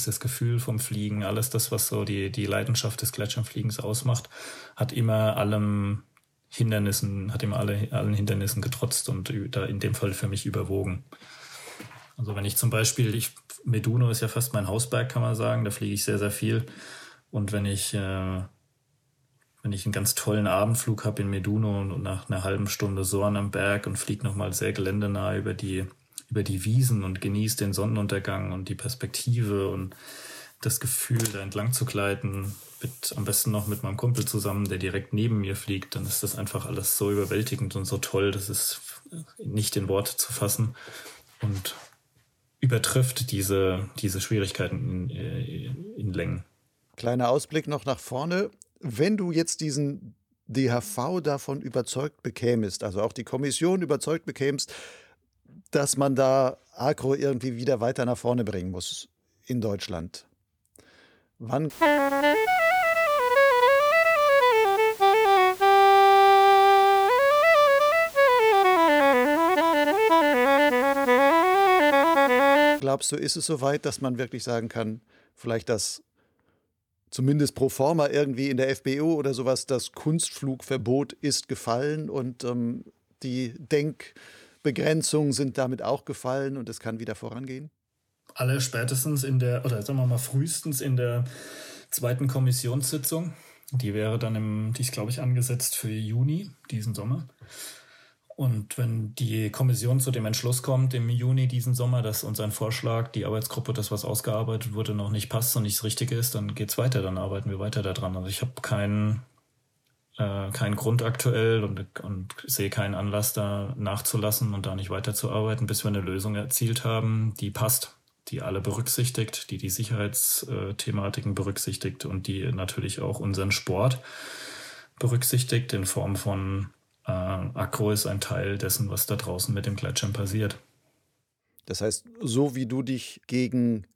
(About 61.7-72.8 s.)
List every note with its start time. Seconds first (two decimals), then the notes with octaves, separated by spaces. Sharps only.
61.82 E4
61.86 D4
61.98 C#4
62.10 C#4
62.22 D4
62.34 A4
62.47 F#5
62.59 E5
62.71 F#5
62.83 E5
62.95 E5
63.07 D5
63.19 B4
63.29 B4
63.35 C#5
63.51 B4
63.61 B4
63.68 C#5
63.80 D5
63.92 E5
64.05 E5
64.16 D5
64.29 C#5
64.41 B4
64.52 A4
64.65 G4
64.77 A4
65.01 G4
65.13 A4
65.25 G4
65.37 F#4
65.61 G4
67.09 B4
67.18 C#5
67.31 D5
67.43 E5
67.55 D5
67.67 C#5
67.79 D5
67.92 E5
68.16 C#5
68.28 B4
68.40 A4
68.52 G4
68.64 F#4
68.76 E4
68.88 D4
69.01 C#4
69.13 B3
69.25 D4
69.37 E4
69.49 F#4
69.56 D4
69.61 E4
69.73 D4
69.85 D4
69.92 G4
69.98 A4
70.10 E4
70.22 D4
70.34 B3
70.45 C#4
70.58 D4
70.70 B3
70.82 C#4
70.95 C#4
71.06 B3
71.18 C#4
71.31 E4
71.43 F#4
71.55 G4
71.67 F#4
71.80 D4
71.92 C#4
72.04 E4
72.15 C#4
72.28 B3
72.39 C#4
72.56 D4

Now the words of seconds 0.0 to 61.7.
das Gefühl vom Fliegen, alles das, was so die, die Leidenschaft des Gletscherfliegens ausmacht, hat immer allem Hindernissen, hat ihm alle, allen Hindernissen getrotzt und da in dem Fall für mich überwogen. Also wenn ich zum Beispiel, ich, Meduno ist ja fast mein Hausberg, kann man sagen, da fliege ich sehr, sehr viel. Und wenn ich, äh, wenn ich einen ganz tollen Abendflug habe in Meduno und nach einer halben Stunde Sorn am Berg und fliege nochmal sehr geländenah über die, über die Wiesen und genieße den Sonnenuntergang und die Perspektive und das Gefühl, da entlang zu gleiten, mit, am besten noch mit meinem Kumpel zusammen, der direkt neben mir fliegt, dann ist das einfach alles so überwältigend und so toll, das ist nicht in Worte zu fassen und übertrifft diese, diese Schwierigkeiten in, in Längen. Kleiner Ausblick noch nach vorne. Wenn du jetzt diesen DHV davon überzeugt bekämst, also auch die Kommission überzeugt bekämst, dass man da Agro irgendwie wieder weiter nach vorne bringen muss in Deutschland. Wann